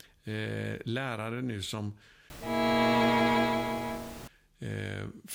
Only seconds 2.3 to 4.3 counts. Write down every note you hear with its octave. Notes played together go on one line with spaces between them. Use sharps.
B2 A#3 E4 G#4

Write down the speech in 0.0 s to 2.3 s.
eh, lärare nu som